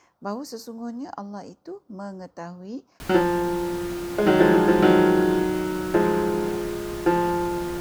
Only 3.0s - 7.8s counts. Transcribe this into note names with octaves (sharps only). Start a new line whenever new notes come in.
F#3
F3
G#3
D#3 F#3
F3 G#3
F3
F3
D#3 F#3
F3 G#3
F3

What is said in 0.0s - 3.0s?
bahawa sesungguhnya Allah itu mengetahui